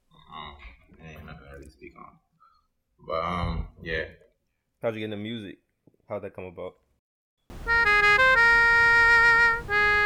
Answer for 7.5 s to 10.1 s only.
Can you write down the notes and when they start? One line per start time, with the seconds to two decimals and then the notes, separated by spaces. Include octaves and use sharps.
7.68 A#4
7.85 G#4
8.02 G#4
8.18 C5
8.36 A#4
9.70 G#4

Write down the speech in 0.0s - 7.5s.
um ain't nothing to really speak on. But um yeah. How'd you get into music? How'd that come about?